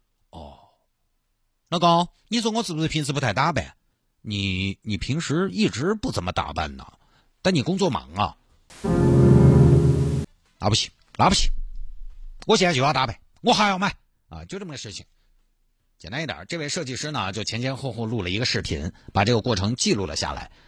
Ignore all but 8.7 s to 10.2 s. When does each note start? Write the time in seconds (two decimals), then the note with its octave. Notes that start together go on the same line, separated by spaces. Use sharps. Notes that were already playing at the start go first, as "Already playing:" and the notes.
8.85 F1 D#2 C#3 F3 G3
9.14 F3 G3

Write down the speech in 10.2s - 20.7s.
那不行。那不行，我现在就要打扮，我还要买啊！就这么个事情，简单一点。这位设计师呢，就前前后后录了一个视频，把这个过程记录了下来。